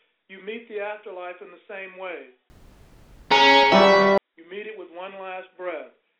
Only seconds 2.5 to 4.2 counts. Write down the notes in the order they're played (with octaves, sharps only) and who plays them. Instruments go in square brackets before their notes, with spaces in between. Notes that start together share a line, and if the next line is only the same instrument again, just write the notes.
[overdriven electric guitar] C#4 [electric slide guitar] G#4 A#5
[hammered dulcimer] G3 [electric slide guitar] F#4 D5 [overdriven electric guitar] E5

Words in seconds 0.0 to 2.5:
you meet the afterlife in the same way.